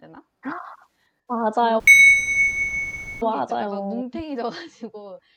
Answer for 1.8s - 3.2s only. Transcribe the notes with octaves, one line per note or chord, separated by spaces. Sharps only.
C#7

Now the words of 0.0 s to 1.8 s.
되나? 맞아요,